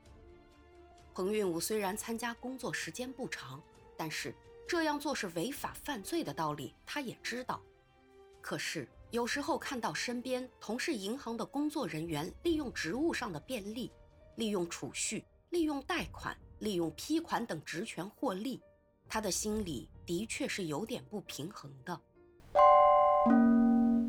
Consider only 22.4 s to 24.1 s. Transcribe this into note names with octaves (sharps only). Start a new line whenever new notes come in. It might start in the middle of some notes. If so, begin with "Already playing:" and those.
D5 F#5 G5 C6
A#3 C#4